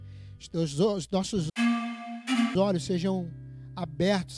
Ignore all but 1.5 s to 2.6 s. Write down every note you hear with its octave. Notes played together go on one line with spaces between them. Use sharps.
A#3
C4
A#3